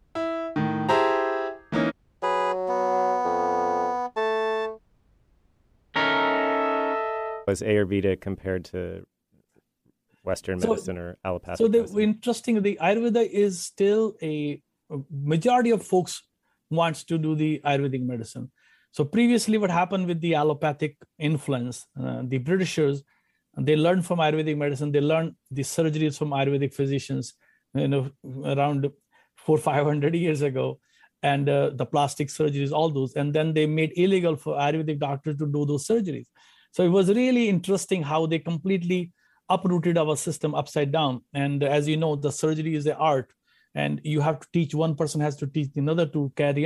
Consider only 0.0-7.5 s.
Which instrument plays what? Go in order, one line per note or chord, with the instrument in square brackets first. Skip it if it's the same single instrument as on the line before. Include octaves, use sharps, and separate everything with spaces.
[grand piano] E4
A2 D#3
E4 G4 G#4 C5 A5 A#5
E3 A#3 C#4 D#4
[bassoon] F#3 [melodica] G#4 B4
[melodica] B3
[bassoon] F2
[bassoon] A3 [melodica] A5
[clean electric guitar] C#4 D#4 A#4 [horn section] A4 D#5 E5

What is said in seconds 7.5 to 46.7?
is Ayurveda compared to Western medicine so, or allopathic? So, the, medicine? interesting, the Ayurveda is still a majority of folks wants to do the Ayurvedic medicine. So previously, what happened with the allopathic influence, uh, the Britishers, they learned from Ayurvedic medicine. They learned the surgeries from Ayurvedic physicians you know around four 500 years ago and uh, the plastic surgeries all those and then they made illegal for ayurvedic doctors to do those surgeries so it was really interesting how they completely uprooted our system upside down and as you know the surgery is the art and you have to teach one person has to teach another to carry